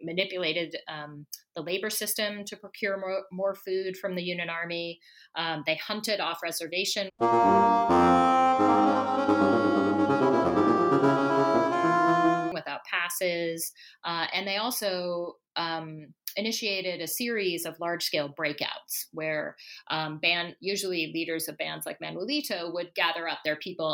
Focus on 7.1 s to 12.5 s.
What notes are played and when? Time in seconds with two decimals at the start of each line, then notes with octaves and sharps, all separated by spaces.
7.20 A#2 A#3
7.32 A#2
7.44 G2
7.89 F2 C4
8.59 G#2 C4
8.67 A#3
8.76 C4
8.85 C#4
8.94 C4
9.05 C4
9.17 C#4
9.28 G#2 C#4
9.40 G2
9.52 A#2
9.63 G#2
9.75 G2
9.86 G#2
9.97 G#2 C#4
10.09 C#3 C#4
10.21 C3 E4
10.32 A#2 E4
10.44 F2
10.55 G#2 G4
10.67 A#2
10.78 F3
10.91 C#3
11.02 C#3 E4
11.16 C#4
11.29 E4
11.37 C#3
11.54 A#2
11.71 F4
11.83 E3
12.06 E3
12.24 E3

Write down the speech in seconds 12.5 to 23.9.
without passes, uh, and they also um, initiated a series of large scale breakouts where um, band usually leaders of bands like Manuelito would gather up their people